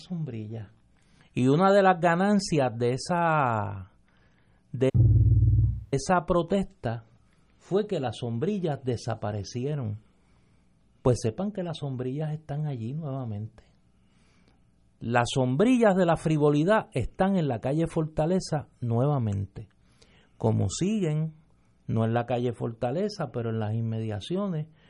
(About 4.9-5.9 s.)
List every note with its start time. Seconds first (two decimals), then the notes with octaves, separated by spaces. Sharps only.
4.95 B1 G2 A#2